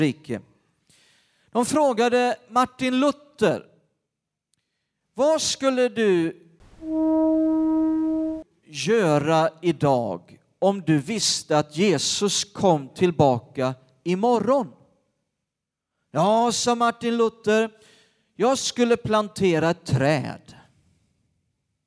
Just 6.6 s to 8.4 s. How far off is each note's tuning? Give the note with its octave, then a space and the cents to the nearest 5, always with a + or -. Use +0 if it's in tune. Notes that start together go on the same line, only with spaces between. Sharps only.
D#4 +30